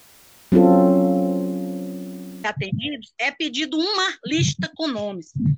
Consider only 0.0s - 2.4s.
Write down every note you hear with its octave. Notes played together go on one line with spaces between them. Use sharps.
F#3 C4 C#4 F4 A4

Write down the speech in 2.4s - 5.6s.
atendidos, é pedido uma lista com nomes.